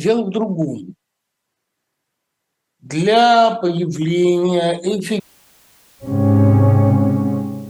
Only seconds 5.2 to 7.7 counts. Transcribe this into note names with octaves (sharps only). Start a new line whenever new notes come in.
G#2 C3 C#4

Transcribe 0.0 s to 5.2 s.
дело в другом. Для появления этих